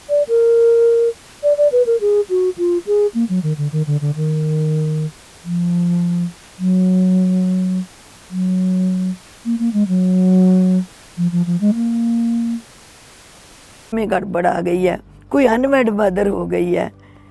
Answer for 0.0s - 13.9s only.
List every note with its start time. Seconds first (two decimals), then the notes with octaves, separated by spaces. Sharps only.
0.10 D5
0.29 A#4
1.43 D5
1.58 D5
1.72 B4
1.86 A#4
2.01 G#4
2.30 F#4
2.58 F4
2.87 G#4
3.15 A#3
3.29 F#3
3.43 D#3
3.58 D3
3.72 D#3
3.87 D3
4.01 D3
4.16 D#3
5.44 F3
6.59 F#3
8.30 F#3
9.45 A#3
9.59 A#3
9.73 G#3
9.88 F#3
11.17 F3
11.32 F3
11.46 F3
11.61 G#3
11.74 A#3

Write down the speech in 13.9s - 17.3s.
में गड़बड़ आ गई है, कोई अनमेड मदर हो गई है